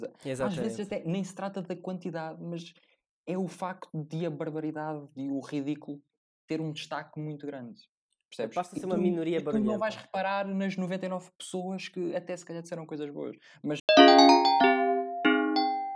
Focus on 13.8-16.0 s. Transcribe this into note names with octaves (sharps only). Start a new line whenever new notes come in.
D#5
C#4 F4 G#4 F5
G5
G#5
A#5
G5
C4 G4 F5
C4 D#4 G#4
G5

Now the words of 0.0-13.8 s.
Exatamente. Às vezes até nem se trata da quantidade, mas é o facto de a barbaridade e o ridículo ter um destaque muito grande. Percebes? Basta ser uma minoria barulhenta. Tu não vais reparar nas 99 pessoas que até se calhar disseram coisas boas, mas